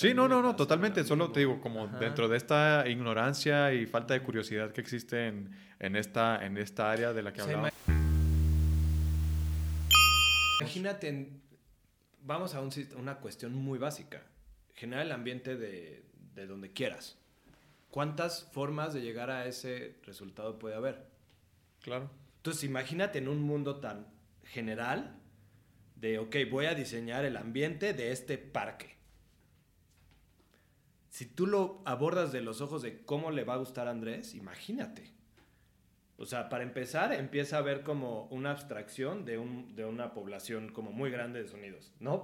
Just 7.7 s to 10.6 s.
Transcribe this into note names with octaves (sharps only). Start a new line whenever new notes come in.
D#2
D#6 D#7 G7